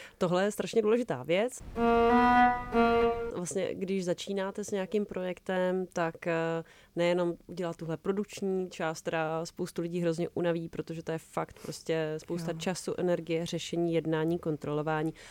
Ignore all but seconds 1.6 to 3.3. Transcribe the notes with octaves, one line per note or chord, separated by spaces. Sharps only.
A#3
B3
A#3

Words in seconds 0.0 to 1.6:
Tohle je strašně důležitá věc.